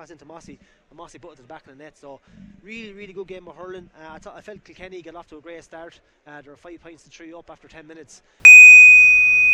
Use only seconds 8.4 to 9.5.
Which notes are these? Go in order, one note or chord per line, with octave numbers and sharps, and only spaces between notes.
D#7